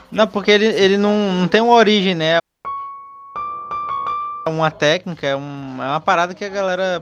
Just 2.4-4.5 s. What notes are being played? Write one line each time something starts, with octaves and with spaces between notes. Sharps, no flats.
C#6
D6
D6
C#6
D6